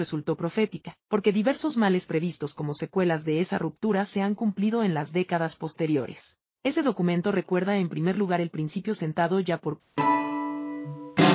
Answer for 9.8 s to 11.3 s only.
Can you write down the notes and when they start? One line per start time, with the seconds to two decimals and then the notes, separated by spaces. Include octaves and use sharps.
9.98 D3 B4 E5 A5 B5
11.18 G2 E3 D#4 F#4 C5 C#5 F5 F#5